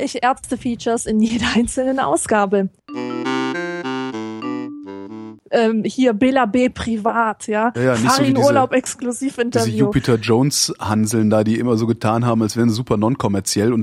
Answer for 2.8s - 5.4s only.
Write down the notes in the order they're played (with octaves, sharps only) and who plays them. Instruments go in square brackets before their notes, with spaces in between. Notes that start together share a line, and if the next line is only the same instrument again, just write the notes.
[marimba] D4
[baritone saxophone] B2
[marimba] E4
[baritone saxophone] C3
[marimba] E4
[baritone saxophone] F3
C3
A2
[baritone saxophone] B2 [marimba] D4
[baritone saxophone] G2
A2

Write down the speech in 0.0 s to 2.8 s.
ich Ärzte-Features in jeder einzelnen Ausgabe.